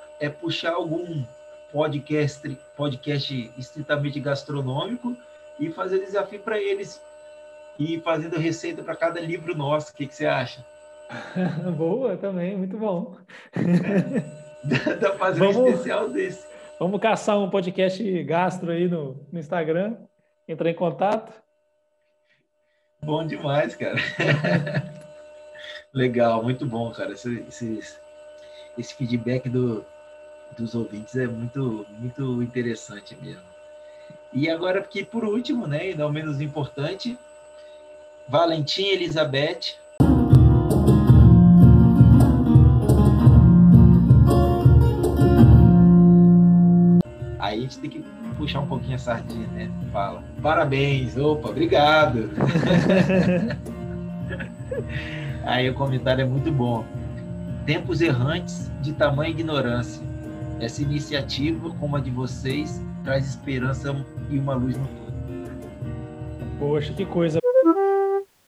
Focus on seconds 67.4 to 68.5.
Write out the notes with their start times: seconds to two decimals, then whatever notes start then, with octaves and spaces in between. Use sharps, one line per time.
67.43 B4
67.53 C5
67.63 E4
67.74 G4